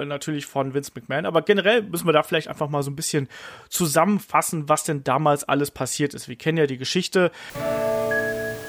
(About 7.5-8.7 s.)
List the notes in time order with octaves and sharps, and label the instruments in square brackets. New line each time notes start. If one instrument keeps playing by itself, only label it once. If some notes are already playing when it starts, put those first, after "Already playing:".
[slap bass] A#2 [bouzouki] D3 E3 [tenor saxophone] D4
[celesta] G#6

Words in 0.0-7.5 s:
natürlich von Vince McMahon. Aber generell müssen wir da vielleicht einfach mal so ein bisschen zusammenfassen, was denn damals alles passiert ist. Wir kennen ja die Geschichte.